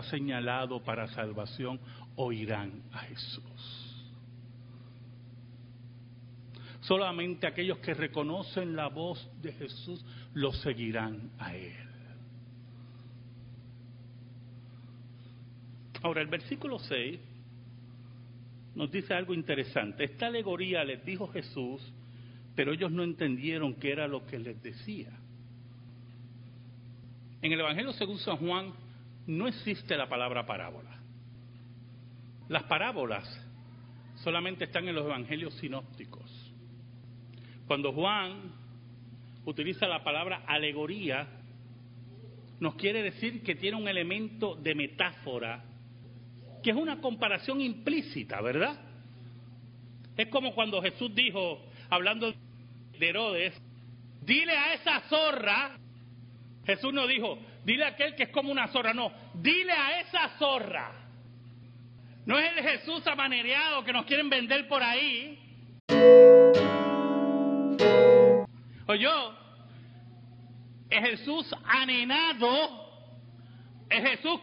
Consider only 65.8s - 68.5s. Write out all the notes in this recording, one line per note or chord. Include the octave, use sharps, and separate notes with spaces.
E3 A3 C#4 B4 C5
E3 G#3 C#4 D4 E4
B2 G3 A#3 F#4 G#4 B4